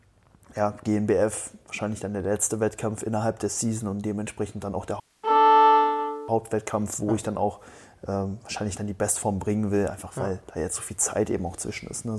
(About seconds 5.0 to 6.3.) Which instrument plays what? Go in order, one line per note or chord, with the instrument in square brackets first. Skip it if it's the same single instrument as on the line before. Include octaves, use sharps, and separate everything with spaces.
[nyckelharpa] D4 A4